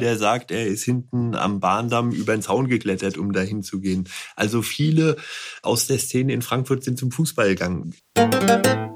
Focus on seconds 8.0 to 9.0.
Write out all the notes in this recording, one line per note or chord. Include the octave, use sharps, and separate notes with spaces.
A2 A#3
C4
G3
A#3
A2 C4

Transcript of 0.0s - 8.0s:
der sagt, er ist hinten am Bahndamm über den Zaun geklettert, um da hinzugehen. Also viele aus der Szene in Frankfurt sind zum Fußball gegangen.